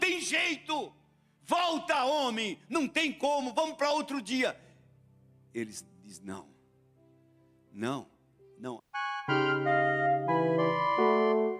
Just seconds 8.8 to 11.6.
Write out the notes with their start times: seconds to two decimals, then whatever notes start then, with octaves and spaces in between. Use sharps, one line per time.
8.94 G#5 C#6 F#6
9.28 C#3 D#4 G4 G5 B5 C6 F6
9.65 D#5 F5
10.28 E3 G#5 B5
10.58 D5 C6
10.98 A3 F#4